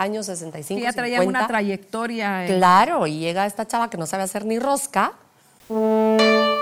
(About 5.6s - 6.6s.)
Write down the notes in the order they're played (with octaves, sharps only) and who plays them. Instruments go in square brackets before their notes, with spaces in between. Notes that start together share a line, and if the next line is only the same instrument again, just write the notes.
[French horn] A3
[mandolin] D5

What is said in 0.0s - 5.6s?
años, 65, Sí, ya traían 50, una trayectoria. eh. Claro, y llega esta chava que no sabe hacer ni rosca,